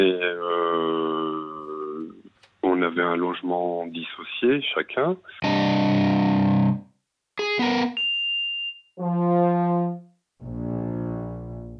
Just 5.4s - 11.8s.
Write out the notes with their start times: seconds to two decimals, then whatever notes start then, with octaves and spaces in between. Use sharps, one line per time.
5.44 C3 G3 D4 D#5
7.39 G#4
7.59 B3 A#4
7.97 F7
8.99 F3
10.42 A#1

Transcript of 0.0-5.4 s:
et euh, on avait un logement dissocié chacun,